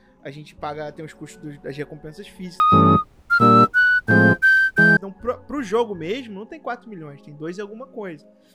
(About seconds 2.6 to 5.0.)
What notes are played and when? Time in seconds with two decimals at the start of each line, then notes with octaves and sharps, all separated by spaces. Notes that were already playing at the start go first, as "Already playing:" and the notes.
Already playing: D#6
2.72 G2 E3 A3 C#4
3.30 F6
3.40 A#2 G3 A#3 D4 E6
3.74 F#6
4.08 A2 F3 G#3 C4 G6
4.42 G6
4.77 E3 G#3 G6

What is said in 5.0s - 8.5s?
Então, pro, pro jogo mesmo, não tem 4 milhões, tem 2 e alguma coisa.